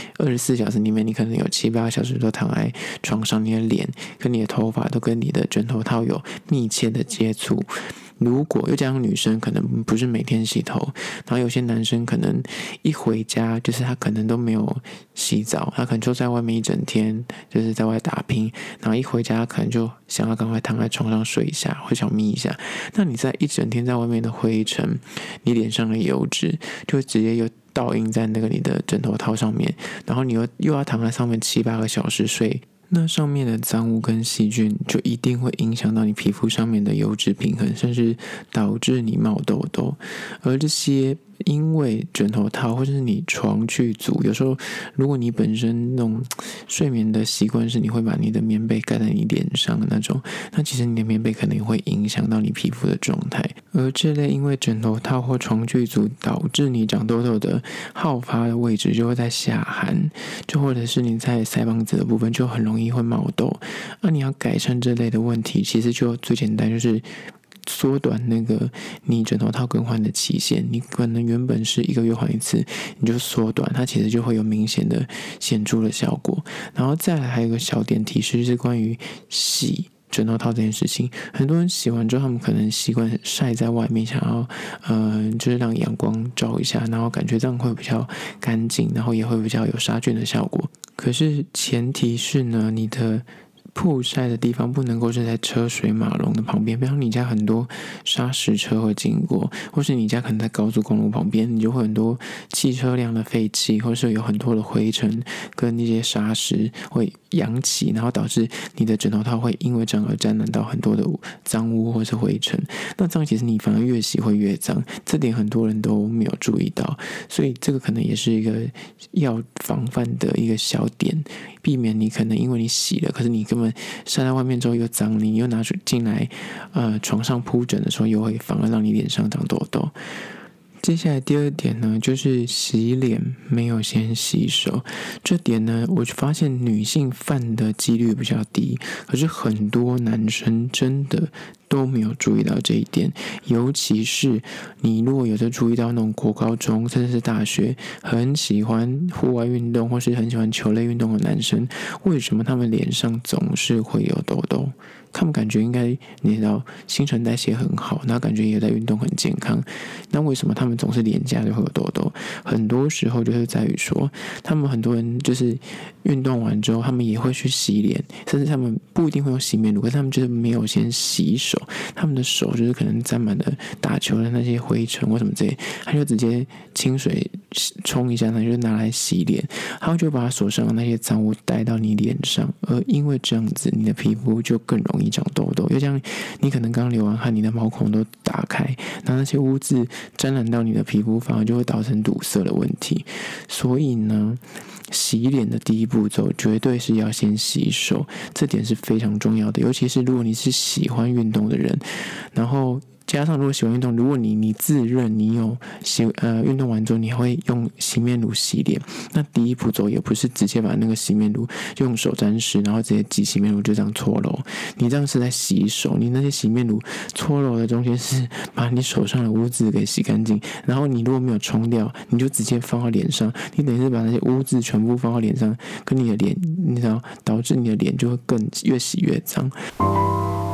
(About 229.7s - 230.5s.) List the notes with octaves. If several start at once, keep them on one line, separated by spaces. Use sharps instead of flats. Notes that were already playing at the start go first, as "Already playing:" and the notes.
G2 E3 G3 C6
B5